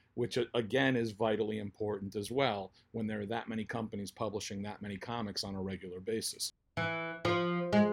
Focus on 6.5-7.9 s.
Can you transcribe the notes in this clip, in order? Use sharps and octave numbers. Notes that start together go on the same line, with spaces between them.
E3
F3
G#3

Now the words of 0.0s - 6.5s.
which again is vitally important as well when there are that many companies publishing that many comics on a regular basis.